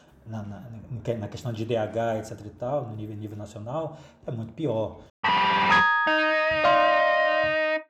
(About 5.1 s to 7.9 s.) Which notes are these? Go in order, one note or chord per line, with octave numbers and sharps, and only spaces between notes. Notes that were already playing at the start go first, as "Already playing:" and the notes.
F2 G3
A#5 D#6 G#6
D#4
D5 F5 C6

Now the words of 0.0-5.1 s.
na, na, na, questão de DH, etc e tal, no nível, nível nacional, é muito pior.